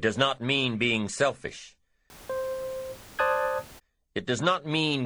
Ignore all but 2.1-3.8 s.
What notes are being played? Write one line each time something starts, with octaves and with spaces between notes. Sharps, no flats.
C5
C5 D5 A5 D#6 F#6 G#6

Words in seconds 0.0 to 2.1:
does not mean being selfish.